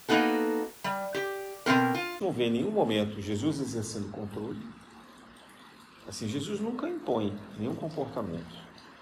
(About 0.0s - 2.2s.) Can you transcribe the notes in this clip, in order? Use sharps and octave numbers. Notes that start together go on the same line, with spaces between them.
A#3 B3 D#4 F#4 A4
G3
G4
B2 G#3 C4 A#4
F4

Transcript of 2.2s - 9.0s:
não vê em nenhum momento Jesus exercendo controle, Assim, Jesus nunca impõe nenhum comportamento.